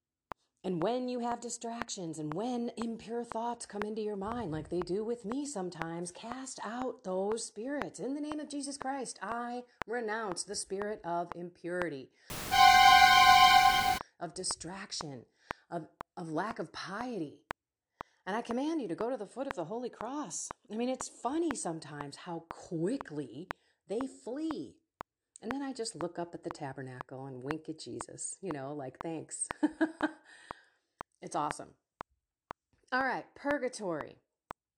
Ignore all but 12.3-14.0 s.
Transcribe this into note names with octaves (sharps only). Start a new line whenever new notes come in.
F#5 G5 C6